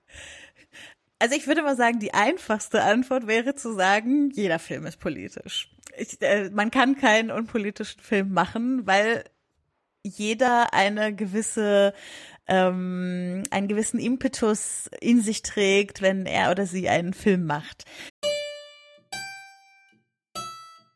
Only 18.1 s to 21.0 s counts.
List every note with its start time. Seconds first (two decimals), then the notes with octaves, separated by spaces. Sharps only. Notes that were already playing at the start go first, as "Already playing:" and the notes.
18.23 D5
19.13 G5
20.36 E5